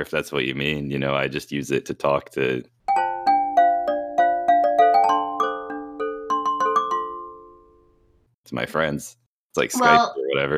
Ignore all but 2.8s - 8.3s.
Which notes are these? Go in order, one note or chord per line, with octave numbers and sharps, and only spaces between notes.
G5
F4 C5 A5
D4 G5
F4 C5 F5
D4 D5
F4 C5 F5
D4 F5
D5
A4 C5 F5
G5
A5
D4 C6
A4 C5 D6
D4
A4 C5
D4 C6
C6
C5 C6
A4
D6
F4 C6